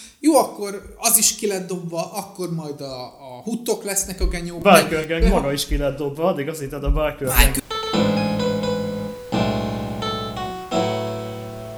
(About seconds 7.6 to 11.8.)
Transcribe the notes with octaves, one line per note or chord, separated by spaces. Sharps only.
A4
A4
A1 G#2 G#3 D4 B4
G#5
B4
B4
B1 A2 G#3 D4
A4
F#4
A2 F#3 B3 E4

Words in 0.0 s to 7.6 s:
jó, akkor az is ki lett dobva, akkor majd a, a huttok lesznek a genyók. Biker Gang maga is ki lett dobva, addig azt hitted a Biker Gang is ki